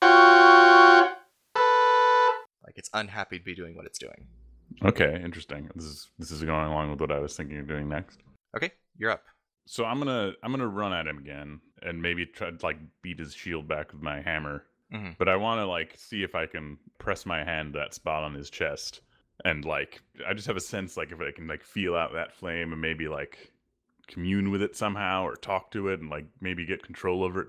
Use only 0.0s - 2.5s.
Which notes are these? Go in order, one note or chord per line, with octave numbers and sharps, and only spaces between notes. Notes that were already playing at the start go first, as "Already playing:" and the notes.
F4 F#4 C#5 F#5 G5
A4 B4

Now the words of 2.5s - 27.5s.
Like it's unhappy to be doing what it's doing. Okay, interesting. This is this is going along with what I was thinking of doing next. Okay, you're up. So I'm gonna I'm gonna run at him again and maybe try to like beat his shield back with my hammer. Mhm. But I want to like see if I can press my hand that spot on his chest and like I just have a sense like if I can like feel out that flame and maybe like commune with it somehow or talk to it and like maybe get control over it